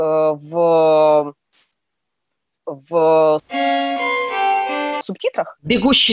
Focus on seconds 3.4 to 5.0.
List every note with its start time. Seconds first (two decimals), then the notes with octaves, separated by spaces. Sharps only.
3.50 C#4 F5
3.97 B4 C6
4.30 G4 A4
4.64 D4 C5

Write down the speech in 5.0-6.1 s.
субтитрах. Бегущей